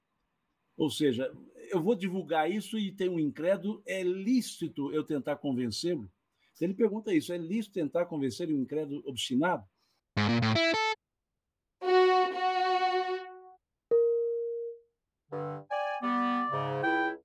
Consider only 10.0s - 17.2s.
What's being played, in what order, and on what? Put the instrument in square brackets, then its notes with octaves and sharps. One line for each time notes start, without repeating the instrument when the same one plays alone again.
[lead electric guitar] G#2
A#2
A2
E4
A4
[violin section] F#4
F#4
[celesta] A#4
[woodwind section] G2 D3
D5 G5 G#5
[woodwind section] G3 B3 [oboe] D5
[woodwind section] G#2 C#3
[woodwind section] C#2 E4 [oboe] G5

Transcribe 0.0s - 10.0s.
Ou seja, eu vou divulgar isso e tem um incrédulo, é lícito eu tentar convencê-lo? Ele pergunta isso, é lícito tentar convencer um incrédulo obstinado?